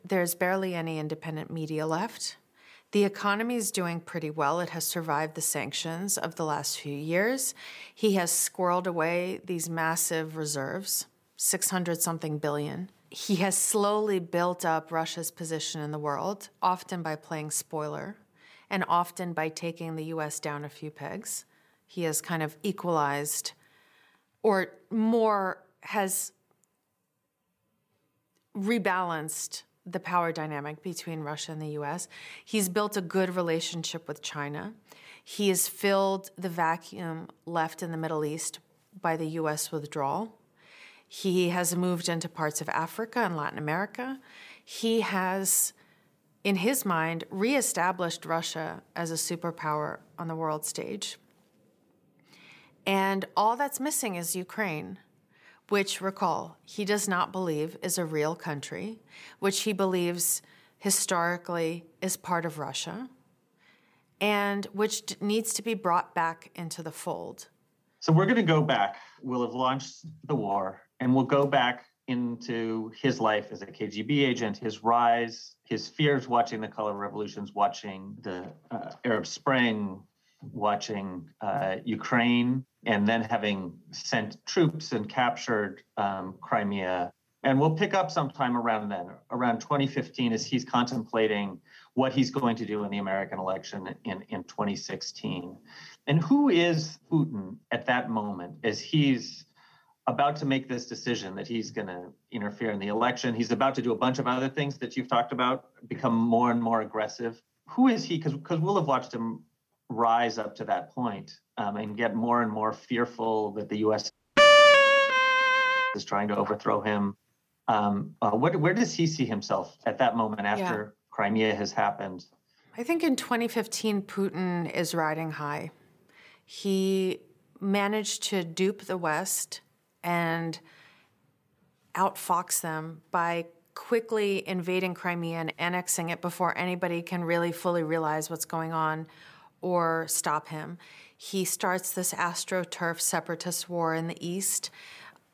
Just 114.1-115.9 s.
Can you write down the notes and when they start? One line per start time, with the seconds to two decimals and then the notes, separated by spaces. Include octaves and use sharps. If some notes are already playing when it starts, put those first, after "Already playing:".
114.37 D5
114.74 C#5
115.12 C5